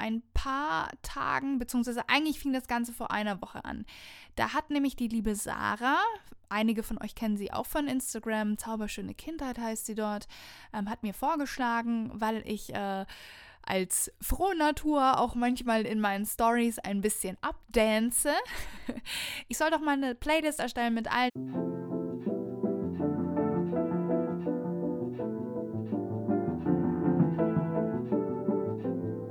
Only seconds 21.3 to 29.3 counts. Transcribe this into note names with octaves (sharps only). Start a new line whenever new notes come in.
C3
F3 C4 E4 A4
C3
F3 C4 E4 A4
B2
G3 B3 E4
B2
G3 B3 E4
F2
D3 A3 D4 A4
F2
D3 A3 D4 A4
F3
B3 E4
F3
B3 E4
F3
B3 D4
F3
B3 D4
B2
A3 E4 B4
B2
A3 E4 B4
A2
G3 D4 F4
A2
G3 D4 F4
E2
D3 F3 C4
E2
D3 F3 C4
E3
A3 E4 B4
E3
A3 E4 B4
B2
G3 D4 A4
B2
G3 D4 A4
A2
F3 C4 G4 B4
A2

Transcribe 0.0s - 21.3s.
ein paar Tagen, beziehungsweise eigentlich fing das Ganze vor einer Woche an. Da hat nämlich die liebe Sarah, einige von euch kennen sie auch von Instagram, Zauberschöne Kindheit heißt sie dort, ähm, hat mir vorgeschlagen, weil ich äh, als frohe Natur auch manchmal in meinen Stories ein bisschen abdance. ich soll doch mal eine Playlist erstellen mit all